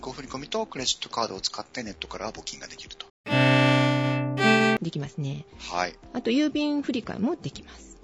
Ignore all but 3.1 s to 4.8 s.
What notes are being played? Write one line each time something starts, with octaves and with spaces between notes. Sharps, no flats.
C3 D4
A3 G4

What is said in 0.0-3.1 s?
銀行振込とクレジットカードを使ってネットから募金ができると。